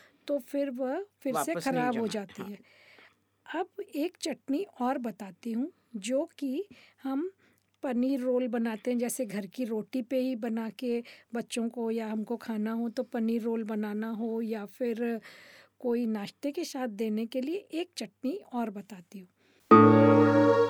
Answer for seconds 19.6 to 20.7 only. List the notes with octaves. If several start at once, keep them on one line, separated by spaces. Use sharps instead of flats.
A2 D4 A4 A#4 C#5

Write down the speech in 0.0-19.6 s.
तो फिर वह फिर से खराब हो जाती हाँ। है। अब एक चटनी और बताती हूँ, जो कि हम पनीर रोल बनाते हैं, जैसे घर की रोटी पे ही बना के बच्चों को या हमको खाना हो तो पनीर रोल बनाना हो या फिर कोई नाश्ते के साथ देने के लिए एक चटनी और बताती हूँ।